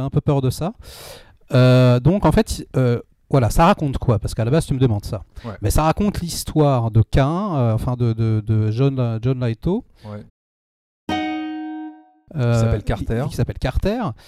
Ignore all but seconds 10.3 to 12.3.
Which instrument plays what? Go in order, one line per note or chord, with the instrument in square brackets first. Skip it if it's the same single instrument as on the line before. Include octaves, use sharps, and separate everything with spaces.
[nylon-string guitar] D#4 D#5 F#5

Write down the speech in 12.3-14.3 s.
euh, Qui s'appelle Carter. Qui, qui s'appelle Carter.